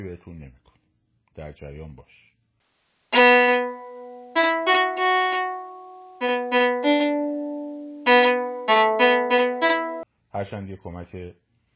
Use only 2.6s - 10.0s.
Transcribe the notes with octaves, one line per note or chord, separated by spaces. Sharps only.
B3
E4
F#4
F#4
B3
B3
D4
B3
A3
B3
B3
E4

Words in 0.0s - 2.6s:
بهتون نمی‌کنیم. در جریان باش.